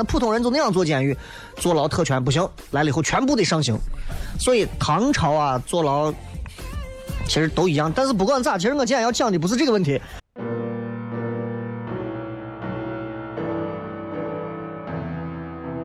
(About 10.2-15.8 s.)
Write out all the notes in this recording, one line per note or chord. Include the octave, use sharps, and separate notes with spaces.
A#2 G3 B3
A#2 G3 B3
B1 A2 F#3
B1 A2 F#3
A1 G2 E3 A3 D4
A1 G2 E3 A3 D4
E2 C3 E3
C3 E3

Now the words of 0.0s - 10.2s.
那普通人就那样做监狱，坐牢特权不行，来了以后全部得上刑。所以唐朝啊，坐牢其实都一样。但是不管咋，其实我今天要讲的不是这个问题，